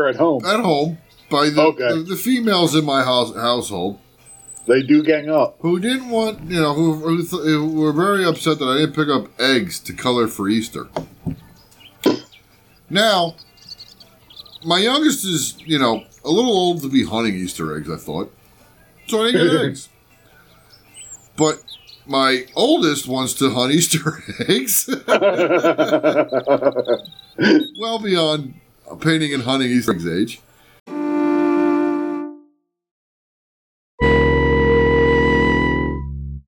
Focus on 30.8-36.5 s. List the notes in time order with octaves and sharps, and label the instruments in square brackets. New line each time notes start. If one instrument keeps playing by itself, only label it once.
[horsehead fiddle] D4 F4
[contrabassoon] E1 [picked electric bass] C#2 [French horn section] A#4 [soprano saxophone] B5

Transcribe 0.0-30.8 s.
or at home? at home by the Okay. the, the females in my house household They do gang up. who didn't want you know who, who, th- who were very upset that I didn't pick up eggs to color for Easter. Now, my youngest is you know a little old to be hunting Easter eggs. I thought, so I didn't get eggs. But my oldest wants to hunt Easter eggs, well beyond painting and hunting Easter eggs age.